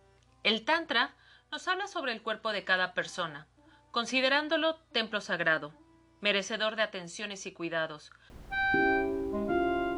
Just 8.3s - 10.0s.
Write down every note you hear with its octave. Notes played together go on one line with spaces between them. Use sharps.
G5
C#4 E4 G4
G#3
C#4 E4 F4 F5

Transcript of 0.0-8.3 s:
El Tantra nos habla sobre el cuerpo de cada persona, considerándolo templo sagrado, merecedor de atenciones y cuidados,